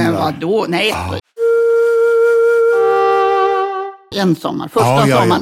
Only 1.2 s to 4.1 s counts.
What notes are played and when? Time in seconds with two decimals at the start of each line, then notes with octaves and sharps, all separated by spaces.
1.38 A#4
2.78 G4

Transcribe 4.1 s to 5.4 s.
en sommar. Första ah, ja, sommaren.